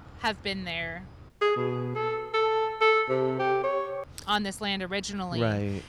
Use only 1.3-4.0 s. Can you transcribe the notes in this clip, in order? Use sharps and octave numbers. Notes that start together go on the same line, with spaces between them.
G#4
B2
A4
A4
A4
C3
G4
C#5